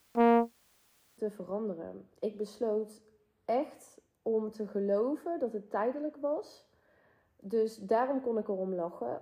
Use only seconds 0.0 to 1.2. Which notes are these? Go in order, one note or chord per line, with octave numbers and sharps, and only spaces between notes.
A#3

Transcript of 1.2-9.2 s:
te veranderen. Ik besloot echt om te geloven dat het tijdelijk was. Dus daarom kon ik erom lachen